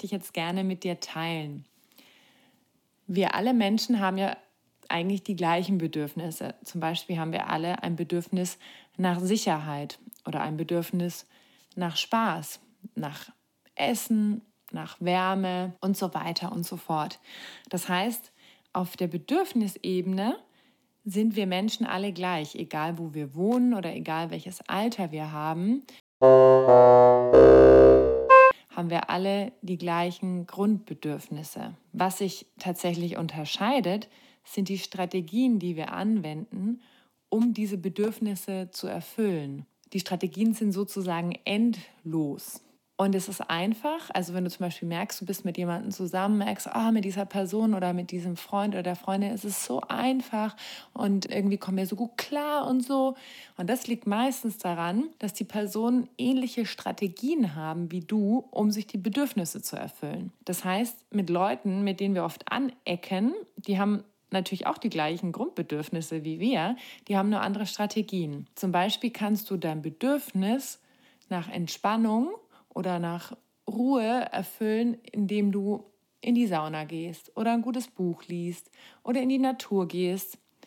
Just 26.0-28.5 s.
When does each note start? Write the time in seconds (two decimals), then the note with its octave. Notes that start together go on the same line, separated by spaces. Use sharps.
26.22 C3
26.67 B2
27.33 C2
28.30 C5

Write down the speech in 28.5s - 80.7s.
haben wir alle die gleichen Grundbedürfnisse. Was sich tatsächlich unterscheidet, sind die Strategien, die wir anwenden, um diese Bedürfnisse zu erfüllen. Die Strategien sind sozusagen endlos. Und es ist einfach, also wenn du zum Beispiel merkst, du bist mit jemandem zusammen, merkst, ah, mit dieser Person oder mit diesem Freund oder der Freundin ist es so einfach und irgendwie kommen wir so gut klar und so. Und das liegt meistens daran, dass die Personen ähnliche Strategien haben wie du, um sich die Bedürfnisse zu erfüllen. Das heißt, mit Leuten, mit denen wir oft anecken, die haben natürlich auch die gleichen Grundbedürfnisse wie wir, die haben nur andere Strategien. Zum Beispiel kannst du dein Bedürfnis nach Entspannung oder nach Ruhe erfüllen, indem du in die Sauna gehst oder ein gutes Buch liest oder in die Natur gehst.